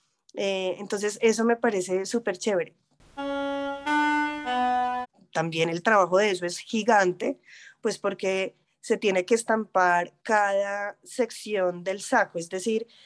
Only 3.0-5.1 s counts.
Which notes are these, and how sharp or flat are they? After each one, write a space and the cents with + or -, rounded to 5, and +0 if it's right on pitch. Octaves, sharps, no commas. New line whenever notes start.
C#4 +15
D4 +25
B3 +10